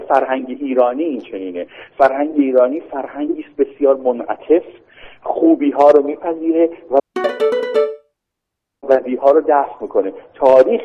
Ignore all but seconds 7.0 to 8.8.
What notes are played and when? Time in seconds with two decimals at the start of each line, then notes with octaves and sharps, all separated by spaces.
7.16 F#4
7.24 D5
7.29 B4
7.40 A4 D5
7.52 B4
7.63 B4
7.74 A4 D5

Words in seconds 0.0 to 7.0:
فرهنگ ایرانی این چنینه. فرهنگ ایرانی فرهنگی است بسیار منعطف خوبی ها رو میپذیره و